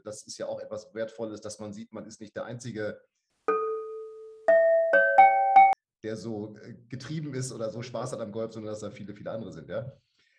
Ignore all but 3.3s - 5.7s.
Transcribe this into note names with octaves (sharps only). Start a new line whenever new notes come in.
A4
E5
C#5
G5
G5